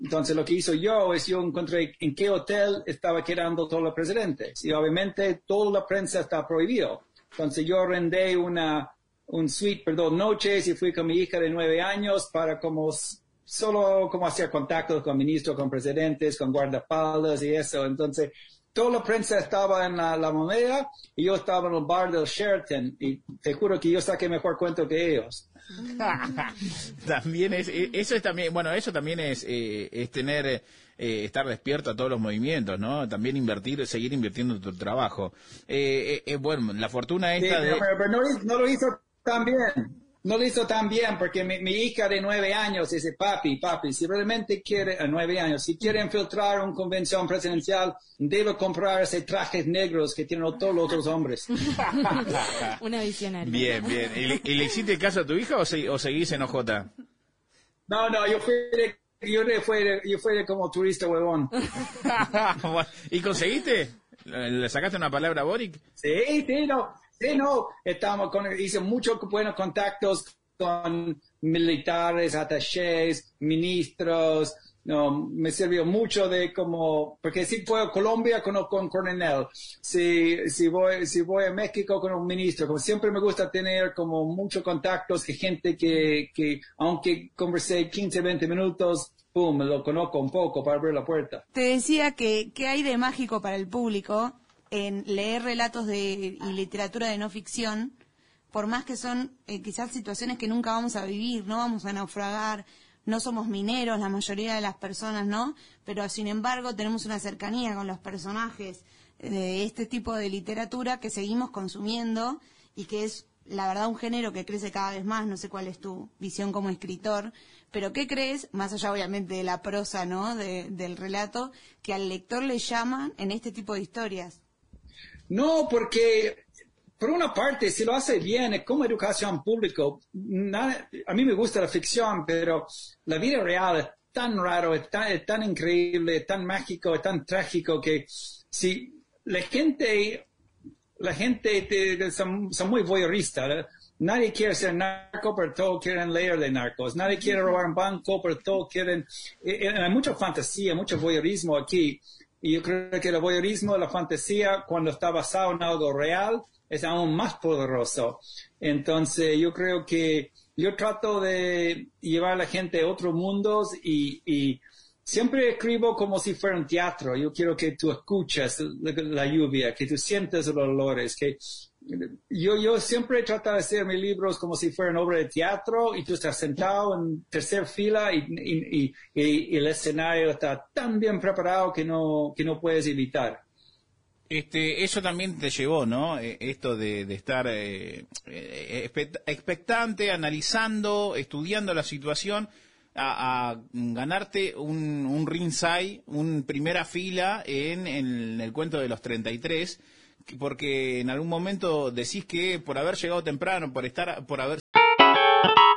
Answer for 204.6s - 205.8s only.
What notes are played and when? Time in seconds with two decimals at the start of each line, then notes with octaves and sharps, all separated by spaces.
204.76 A4 A#4
204.99 C#4 F#4 G#4 E5 B5
205.14 G#4 A4 C#5 G5
205.44 F#3 A4
205.57 G#4 A#5 B5 C#6 E6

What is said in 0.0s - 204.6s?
Entonces lo que hizo yo es yo encontré en qué hotel estaba quedando todos los presidentes. Y obviamente toda la prensa está prohibido. Entonces yo rendé una, un suite por dos noches y fui con mi hija de nueve años para como solo como hacer contactos con ministros, con presidentes, con guardaespaldas y eso. Entonces, toda la prensa estaba en la, la moneda y yo estaba en el bar del Sheraton y te juro que yo saqué mejor cuento que ellos. también es, eh, eso es también, bueno, eso también es, eh, es tener, eh, estar despierto a todos los movimientos, ¿no? También invertir, seguir invirtiendo en tu trabajo. Eh, eh, eh, bueno, la fortuna esta de... pero- pero no, lo- no lo hizo tan bien. No lo hizo tan bien porque mi, mi hija de nueve años dice, papi, papi, si realmente quiere, a nueve años, si quiere infiltrar una convención presidencial, debe comprar ese trajes negros que tienen todos los otros hombres. Una visionaria. Bien, bien. ¿Y le, y le hiciste caso a tu hija o, se- o seguís en OJ? No, no, yo fui de, yo de- fui de- yo fui de como turista huevón. ¿Y conseguiste? ¿Le le sacaste una palabra a Boric? Sí, sí, no, sí, no. Estamos con, hice muchos buenos contactos con militares, attachés, ministros. No, me sirvió mucho de como, porque si voy a Colombia conozco a un coronel, si, si voy, si voy a México con un ministro, como siempre me gusta tener como muchos contactos de gente que, que aunque conversé 15, 20 minutos, pum, lo conozco un poco para abrir la puerta. Te decía que, que hay de mágico para el público en leer relatos de, y literatura de no ficción, por más que son eh, quizás situaciones que nunca vamos a vivir, no vamos a naufragar, no somos mineros la mayoría de las personas, ¿no? Pero sin embargo tenemos una cercanía con los personajes de este tipo de literatura que seguimos consumiendo y que es la verdad un género que crece cada vez más, no sé cuál es tu visión como escritor, pero ¿qué crees, más allá obviamente de la prosa, ¿no? De- del relato, que al lector le llaman en este tipo de historias? No, porque por una parte, si lo hace bien, es como educación pública. A mí me gusta la ficción, pero la vida real es tan raro, es tan, es tan increíble, es tan mágico, es tan trágico que si la gente, la gente te- son, son muy voyeuristas. ¿eh? Nadie quiere ser narco, pero todos quieren leer de narcos. Nadie quiere robar un banco, pero todos quieren... eh, eh, hay mucha fantasía, mucho voyeurismo aquí. Y yo creo que el voyeurismo, la fantasía, cuando está basado en algo real, es aún más poderoso. Entonces, yo creo que yo trato de llevar a la gente a otros mundos y, y siempre escribo como si fuera un teatro. Yo quiero que tú escuches la, lluvia, que tú sientes los olores, que yo, yo siempre trato de hacer mis libros como si fueran obra de teatro y tú estás sentado en tercera fila y, el escenario está tan bien preparado que no, que no puedes evitar. Este, eso también te llevó, ¿no? Eh, Esto de, de estar eh, eh, expect- expectante, analizando, estudiando la situación, a, a ganarte un, un ringside, un primera fila en, en el cuento de los 33, que- porque en algún momento decís que por haber llegado temprano, por estar, por haber